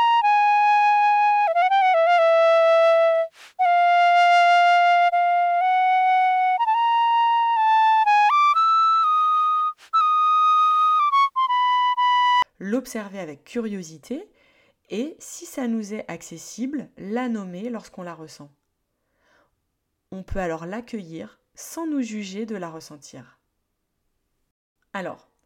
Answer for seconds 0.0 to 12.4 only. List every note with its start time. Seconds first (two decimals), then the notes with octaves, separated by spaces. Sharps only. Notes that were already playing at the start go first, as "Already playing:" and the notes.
Already playing: A#5
0.23 G#5
1.47 E5
1.54 F5
1.62 F#5
1.70 G5
1.82 F#5
1.94 E5
2.07 F5
2.18 E5
3.59 F#5
3.65 F5
5.12 F5
5.61 F#5
6.59 A#5
6.66 A5
6.74 A#5
7.57 A5
8.06 G#5
8.30 D6
8.55 E6
9.04 D#6
9.94 E6
10.01 D#6
11.00 D6
11.12 C#6
11.36 C6
11.48 B5
11.97 B5